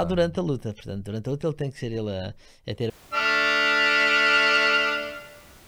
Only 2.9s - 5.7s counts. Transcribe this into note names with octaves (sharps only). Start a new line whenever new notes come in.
A3 D4 F6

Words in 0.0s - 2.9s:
durante a luta. Portanto, durante a luta ele tem que ser ele a, a ter